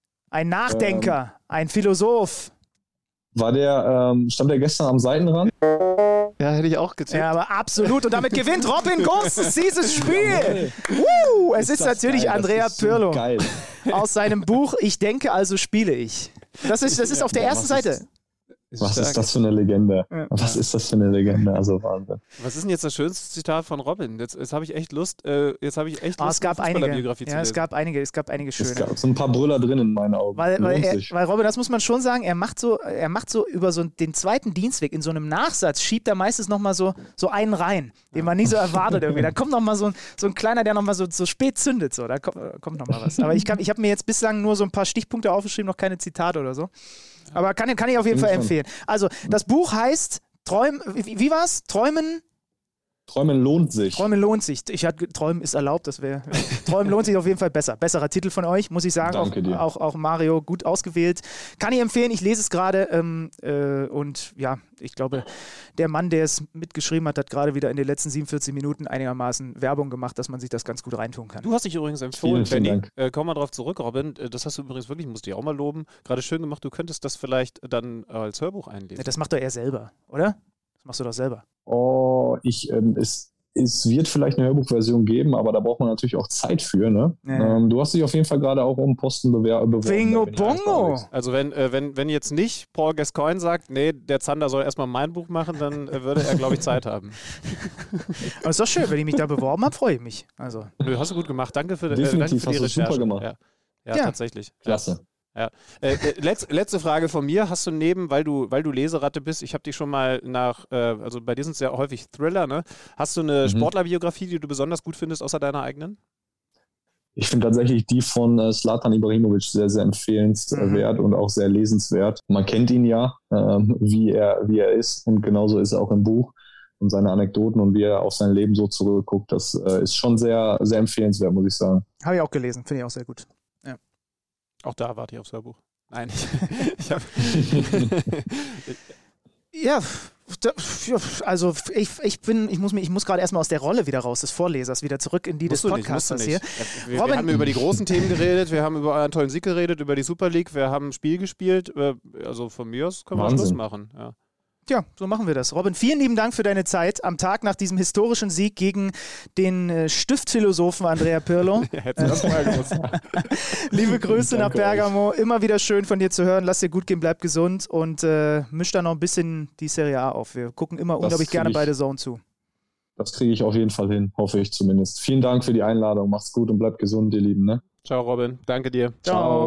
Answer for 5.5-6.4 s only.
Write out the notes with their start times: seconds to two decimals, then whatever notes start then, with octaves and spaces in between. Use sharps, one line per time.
5.62 D#3
5.80 F#3
5.97 G#3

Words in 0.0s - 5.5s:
Ein Nachdenker, ein Philosoph. War der, ähm, stand der gestern am Seitenrand?